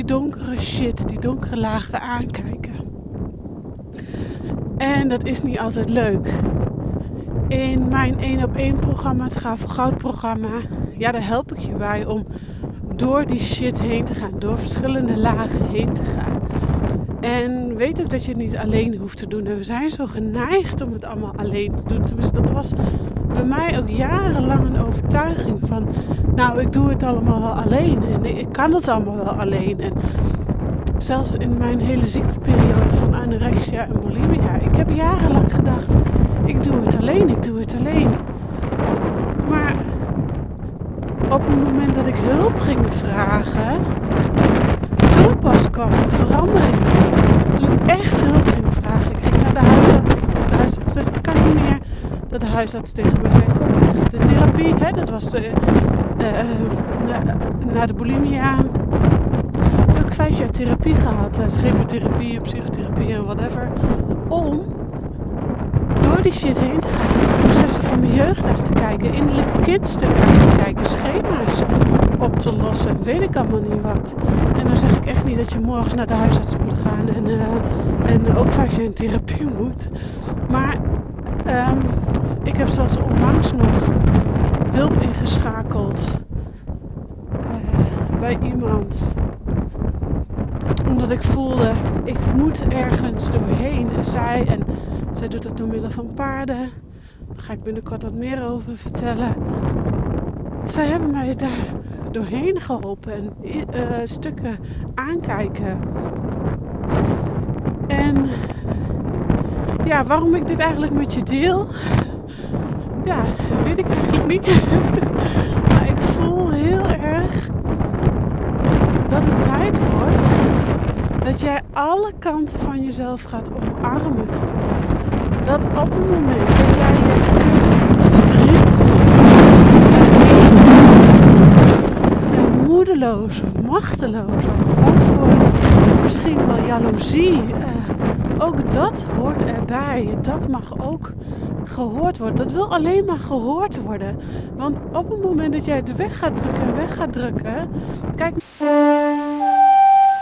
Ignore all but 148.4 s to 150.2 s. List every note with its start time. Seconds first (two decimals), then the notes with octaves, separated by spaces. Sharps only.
148.61 D4
149.41 G5